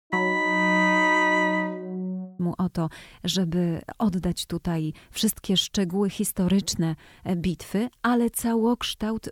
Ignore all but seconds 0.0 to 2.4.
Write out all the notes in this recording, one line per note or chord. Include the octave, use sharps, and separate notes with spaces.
F#3 D#4 B5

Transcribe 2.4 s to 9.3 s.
mu o to, żeby oddać tutaj wszystkie szczegóły historyczne e, bitwy, ale całokształt